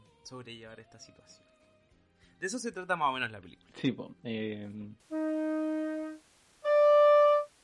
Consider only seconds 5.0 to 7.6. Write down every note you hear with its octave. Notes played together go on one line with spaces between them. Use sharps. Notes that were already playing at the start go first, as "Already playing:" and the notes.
D#4
D5